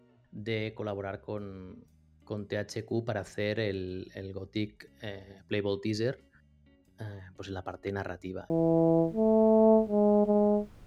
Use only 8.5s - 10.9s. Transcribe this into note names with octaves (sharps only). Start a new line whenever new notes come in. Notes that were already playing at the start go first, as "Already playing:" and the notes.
Already playing: E3
A3
G#3
G#3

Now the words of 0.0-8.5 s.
de colaborar con, con THQ para hacer el, el Gothic eh, Playable Teaser, eh, pues en la parte narrativa.